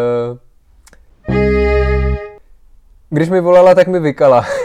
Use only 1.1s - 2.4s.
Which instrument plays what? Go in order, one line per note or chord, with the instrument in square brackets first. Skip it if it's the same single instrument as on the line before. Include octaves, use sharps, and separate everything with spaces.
[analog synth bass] C2 [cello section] G#4 D#5